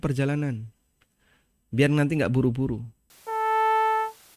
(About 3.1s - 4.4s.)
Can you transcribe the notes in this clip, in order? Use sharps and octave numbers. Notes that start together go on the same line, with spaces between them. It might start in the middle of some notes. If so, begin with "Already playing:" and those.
A4